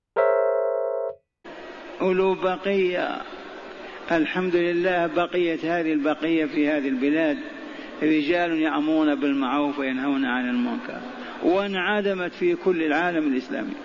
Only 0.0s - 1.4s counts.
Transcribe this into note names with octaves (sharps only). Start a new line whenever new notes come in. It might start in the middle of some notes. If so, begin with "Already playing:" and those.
G#4 A#4 C5 C#5 E5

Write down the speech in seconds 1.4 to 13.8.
أولو بقية. الحمد لله بقيت هذه البقية في هذه البلاد. رجال يأمرون بالمعروف وينهون عن المنكر وانعدمت في كل العالم الإسلامي.